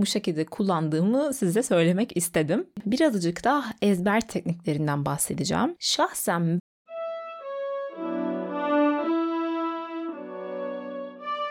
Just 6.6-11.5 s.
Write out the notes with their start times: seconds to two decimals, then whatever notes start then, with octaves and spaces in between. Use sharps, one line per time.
6.90 E5
7.44 C#5
7.97 F#3 B3 D4 E4
8.50 D4
9.04 E4
10.13 F#3 B3 D4 C#5
11.20 D5